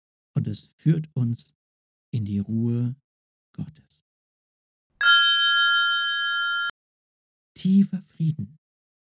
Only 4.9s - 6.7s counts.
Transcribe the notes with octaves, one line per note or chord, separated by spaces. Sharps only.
F6 G#6